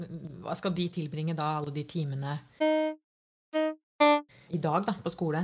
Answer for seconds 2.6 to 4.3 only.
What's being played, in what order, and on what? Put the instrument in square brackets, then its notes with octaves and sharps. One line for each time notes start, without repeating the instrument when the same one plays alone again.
[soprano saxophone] D#4
D#4
D4